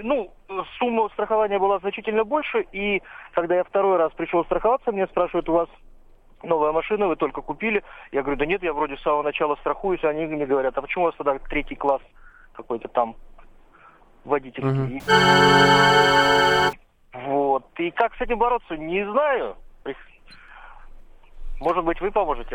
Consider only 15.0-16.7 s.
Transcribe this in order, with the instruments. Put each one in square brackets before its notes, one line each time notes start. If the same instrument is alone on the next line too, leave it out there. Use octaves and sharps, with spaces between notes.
[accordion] C#3 F#3 A4 F#6 G6